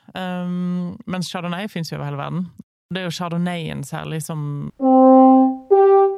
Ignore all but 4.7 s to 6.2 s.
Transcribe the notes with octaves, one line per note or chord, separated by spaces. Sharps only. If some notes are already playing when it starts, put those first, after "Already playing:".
C4
G4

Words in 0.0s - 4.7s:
Um, mens chardonnay fins jo over hele verden. Det er jo chardonnayen særlig som